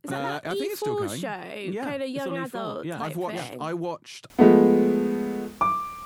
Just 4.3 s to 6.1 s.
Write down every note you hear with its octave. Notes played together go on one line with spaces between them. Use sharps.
F3 G#3 A3 B3
D6